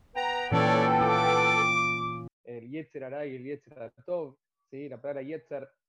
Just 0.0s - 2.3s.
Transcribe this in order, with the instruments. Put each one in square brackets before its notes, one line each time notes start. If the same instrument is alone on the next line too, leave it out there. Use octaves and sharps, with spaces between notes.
[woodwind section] B3 B4 G5 [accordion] A#5
[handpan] A#2 E3 C#4 [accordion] A4 [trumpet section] C#5 D5
[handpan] F4 [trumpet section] D6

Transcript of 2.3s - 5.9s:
el Yetzer Aray y el Yetzer Tov, la palabra Yetzer